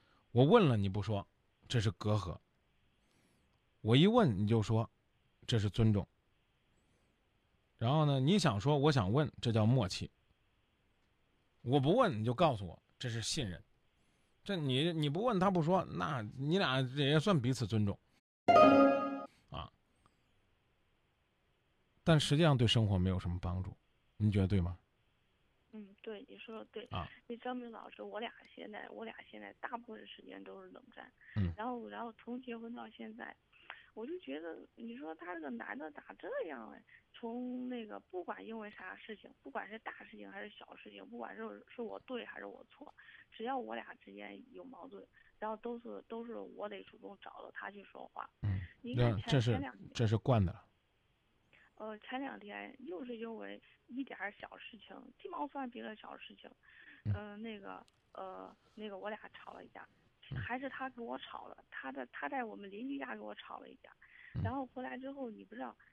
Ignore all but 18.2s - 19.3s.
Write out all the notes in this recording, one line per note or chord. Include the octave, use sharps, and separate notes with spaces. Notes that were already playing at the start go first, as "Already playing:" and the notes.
F5
D#5
C#4